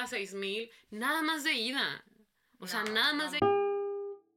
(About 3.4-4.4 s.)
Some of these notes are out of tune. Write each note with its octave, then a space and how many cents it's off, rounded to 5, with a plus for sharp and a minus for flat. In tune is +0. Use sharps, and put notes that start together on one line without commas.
G4 +45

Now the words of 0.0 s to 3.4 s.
a seis mil, nada más de ida. O sea, nada más no de